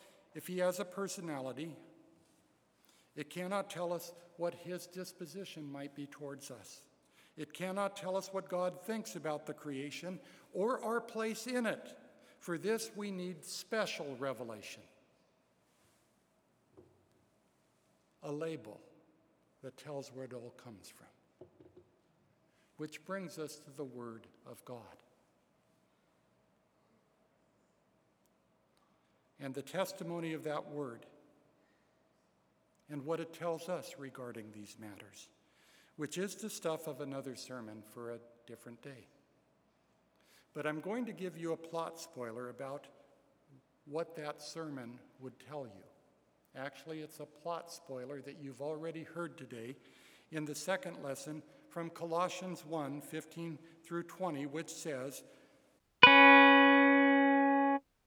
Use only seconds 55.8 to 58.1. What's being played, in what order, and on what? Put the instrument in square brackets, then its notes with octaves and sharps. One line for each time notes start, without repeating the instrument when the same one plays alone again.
[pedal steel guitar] C#4 B4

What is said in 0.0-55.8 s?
if he has a personality. It cannot tell us what his disposition might be towards us. It cannot tell us what God thinks about the creation or our place in it. For this, we need special revelation a label that tells where it all comes from. Which brings us to the Word of God. And the testimony of that Word and what it tells us regarding these matters, which is the stuff of another sermon for a different day. But I'm going to give you a plot spoiler about what that sermon would tell you. Actually, it's a plot spoiler that you've already heard today in the second lesson from Colossians 1 15 through 20, which says,